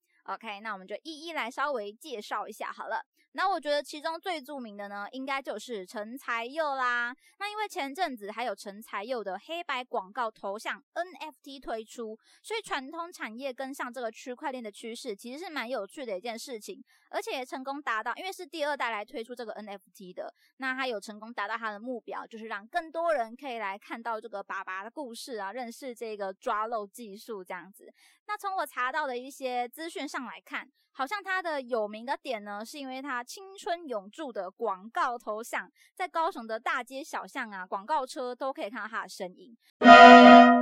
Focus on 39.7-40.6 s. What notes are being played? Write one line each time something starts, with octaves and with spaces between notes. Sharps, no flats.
B3 D#5 F5